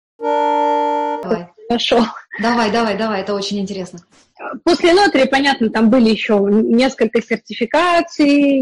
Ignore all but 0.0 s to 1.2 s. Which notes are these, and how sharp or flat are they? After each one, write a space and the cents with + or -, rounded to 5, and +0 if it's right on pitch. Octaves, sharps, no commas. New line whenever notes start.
D4 +0 A#4 +0